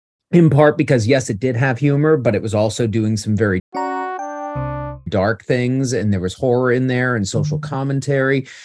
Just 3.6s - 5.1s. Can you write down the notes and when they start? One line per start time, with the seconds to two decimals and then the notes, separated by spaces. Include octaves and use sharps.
3.75 C#4 F#4 D5 A#5
4.19 D4 G5
4.55 C2 C3